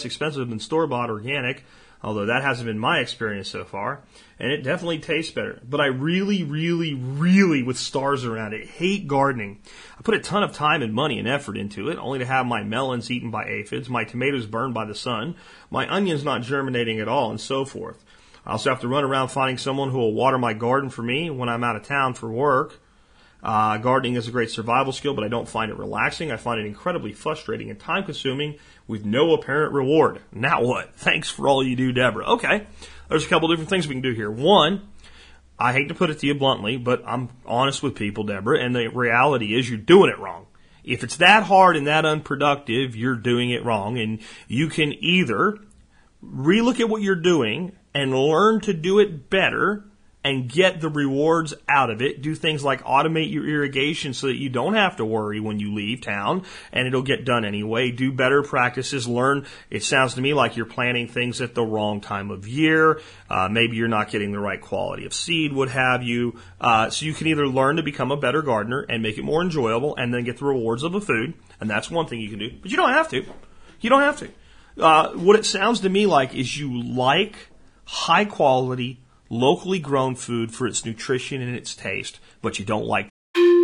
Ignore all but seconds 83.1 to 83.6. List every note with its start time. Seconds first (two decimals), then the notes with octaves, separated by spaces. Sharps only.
83.35 F4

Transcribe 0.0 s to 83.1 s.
expensive than store bought organic, although that hasn't been my experience so far. And it definitely tastes better. But I really, really, really, with stars around it, hate gardening. I put a ton of time and money and effort into it, only to have my melons eaten by aphids, my tomatoes burned by the sun, my onions not germinating at all, and so forth. I also have to run around finding someone who will water my garden for me when I'm out of town for work. Uh, gardening is a great survival skill, but I don't find it relaxing. I find it incredibly frustrating and time consuming with no apparent reward. Now what? Thanks for all you do, Deborah. Okay. There's a couple different things we can do here. One, I hate to put it to you bluntly, but I'm honest with people, Deborah, and the reality is you're doing it wrong. If it's that hard and that unproductive, you're doing it wrong. And you can either relook at what you're doing and learn to do it better and get the rewards out of it. Do things like automate your irrigation so that you don't have to worry when you leave town and it'll get done anyway. Do better practices. Learn. It sounds to me like you're planting things at the wrong time of year. Uh, maybe you're not getting the right quality of seed, what have you. Uh, so you can either learn to become a better gardener and make it more enjoyable and then get the rewards of the food. And that's one thing you can do, but you don't have to. You don't have to. Uh, what it sounds to me like is you like high quality, locally grown food for its nutrition and its taste, but you don't like